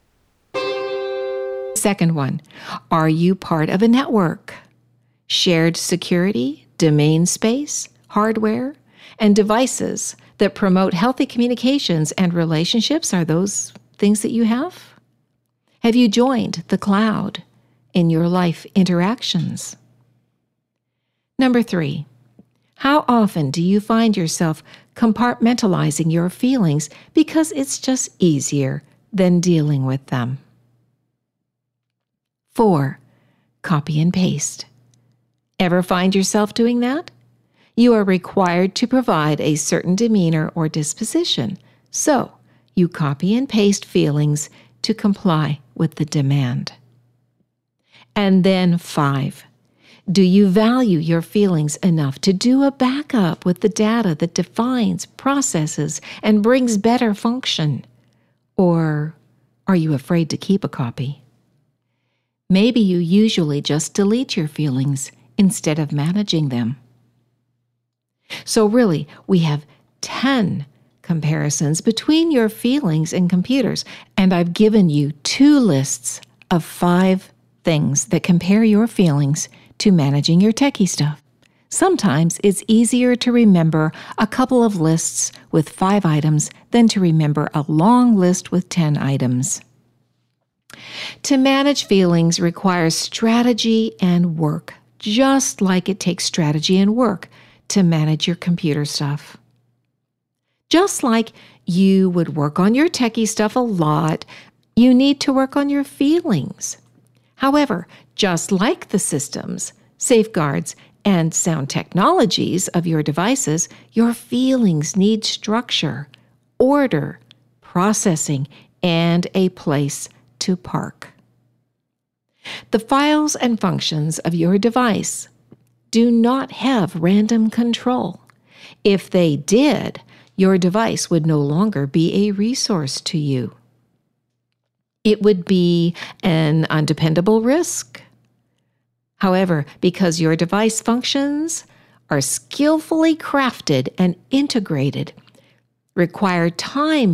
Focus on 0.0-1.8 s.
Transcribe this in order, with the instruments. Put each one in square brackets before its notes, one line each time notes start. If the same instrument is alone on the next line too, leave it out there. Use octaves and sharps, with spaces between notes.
[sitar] G4 C5